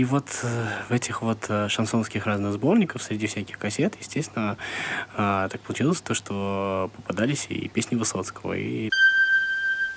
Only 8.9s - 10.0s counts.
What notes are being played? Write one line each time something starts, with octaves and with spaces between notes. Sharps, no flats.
G6